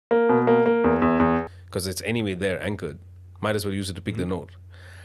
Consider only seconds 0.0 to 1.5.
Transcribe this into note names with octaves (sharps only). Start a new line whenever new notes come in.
A#3
B2
A#3
A#3
E2
E2
E2